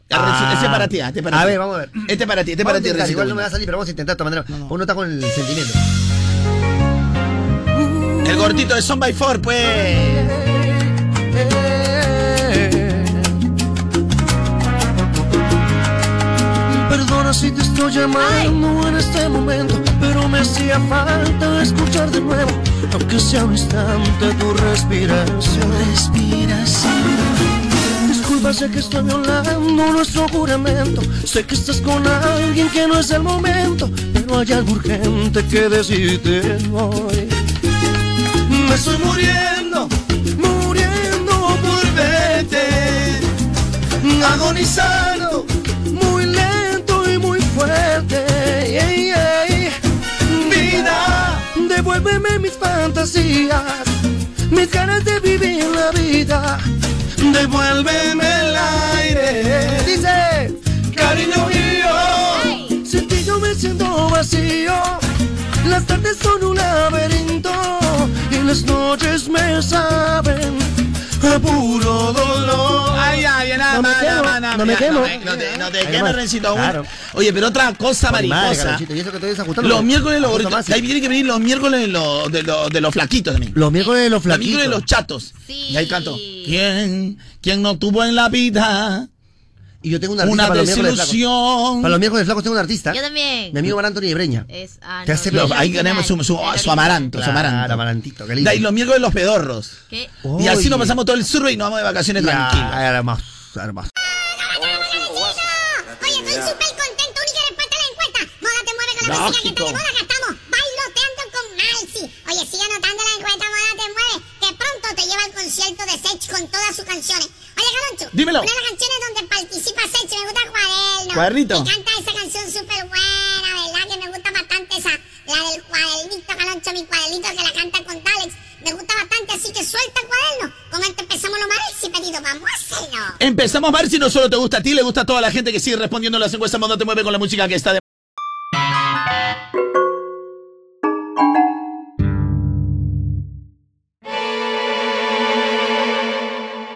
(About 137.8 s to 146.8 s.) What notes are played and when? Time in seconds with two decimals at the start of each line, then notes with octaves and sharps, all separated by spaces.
138.18 D6
138.53 C#4 F5 B5 E6 B6
138.72 C6 D#6 G#6
138.94 A5 F#6 A6
139.07 C5 F#5
139.54 F#4 G4 B4
139.74 F#4 C5 C#6
140.83 D#4 G#4 A#5
141.16 D4 G5 G#5 B5 C#6
141.34 D#4 F#5 A#5
141.99 C#2 G2 D3
144.08 A#3 A4 B4 C#5 D5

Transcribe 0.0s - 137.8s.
Ah. Este es para ti, este es para A ti. ver, vamos a ver. Este es para ti, este para a ti, Igual no me va a salir, pero vamos a intentar maneras. Uno está con el sentimiento. El gordito de Son by Four, pues. Si te estoy llamando en este momento, pero me hacía falta escuchar de nuevo, aunque sea un instante tu respiración. Respiración. Disculpa, sé que estoy violando nuestro juramento. Sé que estás con alguien que no es el momento, pero hay algo urgente que decirte hoy. Me estoy muriendo, muriendo por verte, agonizando, devuélveme mis fantasías, mis ganas de vivir la vida. Devuélveme el aire. Dice, cariño mío, sin ti yo me siento vacío. Las tardes son un laberinto y las noches me saben a puro dolor. Ay, ay, nada No me más, quemo, nada más, nada no me quemo. No, no te, no te quemes. Rencito, aún. Claro. Oye, pero otra cosa mariposa. Los miércoles los gorditos. Ahí tiene que venir los miércoles de los, de los, de los flaquitos también. Los miércoles de los Los flaquitos. miércoles de los chatos. Y ahí canto. ¿Quién, quién no tuvo en la vida Y yo tengo un artista una para los miércoles flacos. desilusión? Para los miércoles flacos tengo un artista. Yo también. Mi amigo Mar Anthony de Breña. Es, ah, no, hace Ahí original, tenemos su, su, su amaranto, su Claro, amaranto. amarantito, qué lindo. ahí los miércoles de los pedorros. ¿Qué? Y así nos pasamos todo el survey y nos vamos de vacaciones tranquilos. Ya, hermoso, hermoso. Oye, estoy súper contento. Única respuesta a la encuesta. Moda te mueve con la música que está de moda. Acá estamos bailoteando con Malsi. Oye, sigue concierto de Sech con todas sus canciones. Oye, Caloncho. Dímelo. Una de las canciones donde participa Sech me gusta Cuaderno. Cuadernito. Y canta esa canción súper buena, ¿verdad? Que me gusta bastante esa. La del cuadernito, Caloncho, mi cuadernito que la canta con Dalex. Me gusta bastante, así que suelta el cuaderno. Con esto empezamos lo Malsi pedido. Vamos a hacerlo. Empezamos a ver si no solo te gusta a ti, le gusta a toda la gente que sigue respondiendo las encuestas Moda te mueve con la música que está de